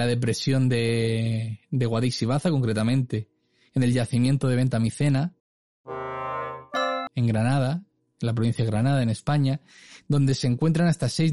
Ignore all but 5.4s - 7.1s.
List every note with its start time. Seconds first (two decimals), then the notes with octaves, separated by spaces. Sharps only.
5.88 D#2 C3
6.74 C4 C5 D5 F5 E6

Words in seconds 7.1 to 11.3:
en Granada, en la provincia de Granada, en España, donde se encuentran hasta seis